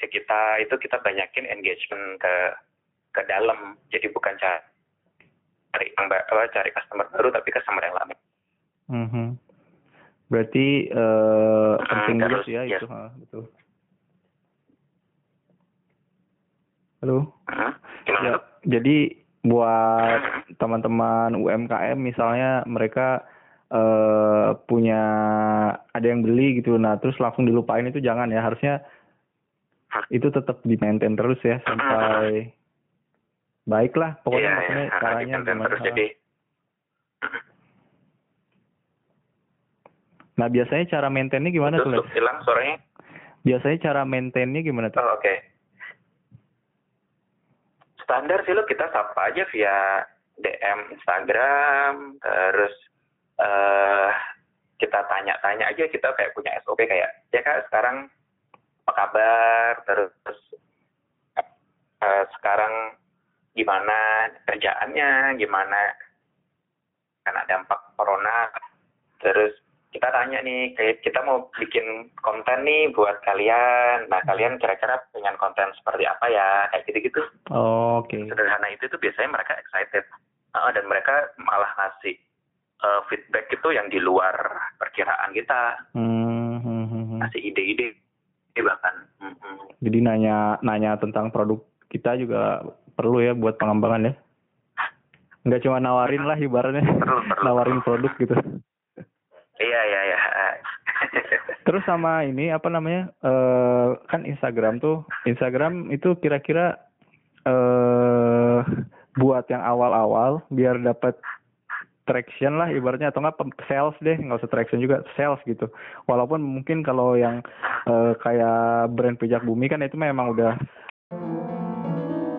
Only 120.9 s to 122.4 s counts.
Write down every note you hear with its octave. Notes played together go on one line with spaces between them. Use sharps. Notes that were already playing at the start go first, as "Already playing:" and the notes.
F3 A3
A#3
E3
B3
F3
A3
A3
A#3
E3 C#4
D4
D#4
B3